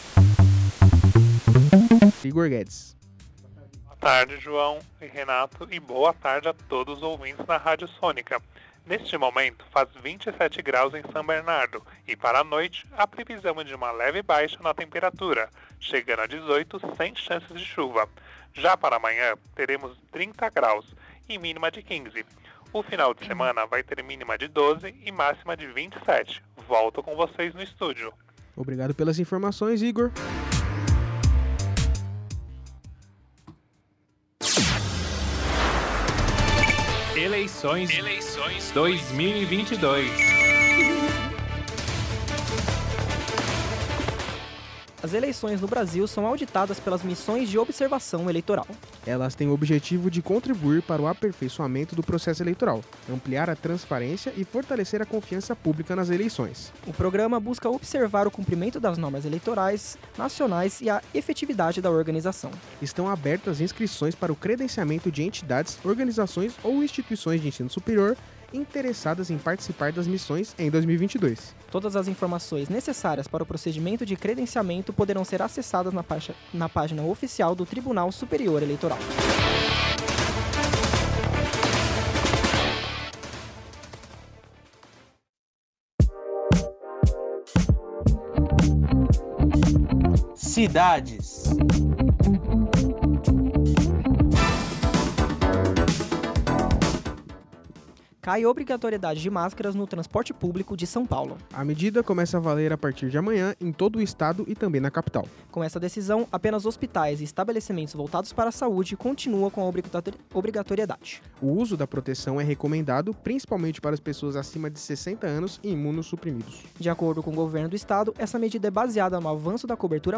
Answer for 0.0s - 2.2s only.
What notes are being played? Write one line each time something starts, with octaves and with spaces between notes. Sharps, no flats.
G2
G#2
G2
G2
F2
G2
A#2
A#2
C3
D3
G3
A#3
A#3
G#3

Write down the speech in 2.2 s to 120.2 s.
Igor Guedes. Boa tarde, João e Renato, e boa tarde a todos os ouvintes da Rádio Sônica. Neste momento, faz 27 graus em São Bernardo e para a noite, a previsão é de uma leve baixa na temperatura, chegando a 18 sem chances de chuva. Já para amanhã, teremos 30 graus e mínima de 15. O final de semana vai ter mínima de 12 e máxima de 27. Volto com vocês no estúdio. Obrigado pelas informações, Igor. Eleições, Eleições 2022. As eleições no Brasil são auditadas pelas missões de observação eleitoral. Elas têm o objetivo de contribuir para o aperfeiçoamento do processo eleitoral, ampliar a transparência e fortalecer a confiança pública nas eleições. O programa busca observar o cumprimento das normas eleitorais nacionais e a efetividade da organização. Estão abertas inscrições para o credenciamento de entidades, organizações ou instituições de ensino superior interessadas em participar das missões em 2022. Todas as informações necessárias para o procedimento de credenciamento poderão ser acessadas na, na página oficial do Tribunal Superior Eleitoral. Cidades. Cai obrigatoriedade de máscaras no transporte público de São Paulo. A medida começa a valer a partir de amanhã em todo o estado e também na capital. Com essa decisão, apenas hospitais e estabelecimentos voltados para a saúde continuam com a obrigatoriedade. O uso da proteção é recomendado principalmente para as pessoas acima de 60 anos e imunossuprimidos. De acordo com o governo do estado, essa medida é baseada no avanço da cobertura